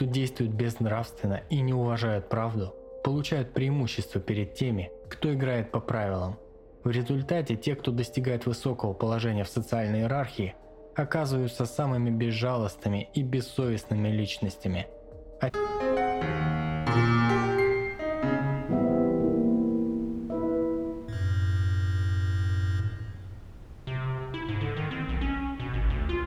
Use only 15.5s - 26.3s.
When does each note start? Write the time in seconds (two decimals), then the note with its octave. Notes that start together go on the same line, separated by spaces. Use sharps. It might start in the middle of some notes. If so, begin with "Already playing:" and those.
15.54 G#4
15.80 C4
15.97 F#5
16.21 D#2
16.87 A#2
17.29 G4
17.58 C7
17.99 D#4
18.22 C#3
18.69 E3 G3 B3 C4 E5
19.20 A#3 E4
20.30 E4 B4 E5
21.08 F#2 A2
23.87 C3
24.34 E4
24.48 G#2
24.61 D3
24.76 D#3
24.91 C4
25.09 B1
25.21 C#4
25.60 B2
25.74 G#1
25.90 D2
26.09 F4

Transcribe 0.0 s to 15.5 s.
действует безнравственно и не уважают правду, получают преимущество перед теми, кто играет по правилам. В результате те, кто достигает высокого положения в социальной иерархии, оказываются самыми безжалостными и бессовестными личностями. А